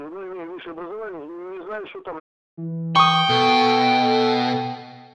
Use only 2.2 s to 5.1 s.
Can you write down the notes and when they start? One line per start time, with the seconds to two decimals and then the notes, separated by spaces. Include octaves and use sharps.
2.57 E3
2.95 G5 C#6 D#6
3.29 B2 A4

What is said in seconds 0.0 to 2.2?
ну, имею высшее образование, не знаю, что там